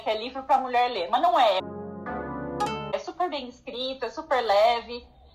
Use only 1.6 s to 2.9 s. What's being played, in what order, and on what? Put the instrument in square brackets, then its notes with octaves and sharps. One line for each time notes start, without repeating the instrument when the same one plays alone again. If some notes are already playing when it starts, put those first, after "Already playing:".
Already playing: [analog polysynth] F#2 C#3 F3 G#3
D2 C#3 F3 B3 D4
[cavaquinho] G#4
[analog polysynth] D2 D3 G#3 [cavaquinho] A4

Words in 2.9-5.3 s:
É super bem escrito, é super leve.